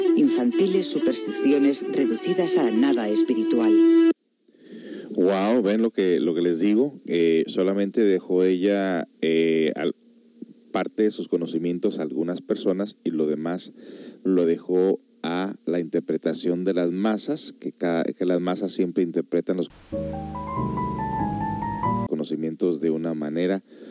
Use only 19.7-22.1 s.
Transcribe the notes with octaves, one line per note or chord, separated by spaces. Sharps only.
D#2 D#3 G#3 C#5
G5
B5
C6
C2 C3 D#3 F#3 A3 B5
B5
A5
A5
A1 G#2 D#3 G#5
A5
A#5
A#2 G3 B5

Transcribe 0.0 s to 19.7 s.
infantiles supersticiones reducidas a nada espiritual. Wow, ven lo que, lo que les digo. Eh, solamente dejó ella eh, parte de sus conocimientos a algunas personas y lo demás lo dejó a la interpretación de las masas, que, que las masas siempre interpretan los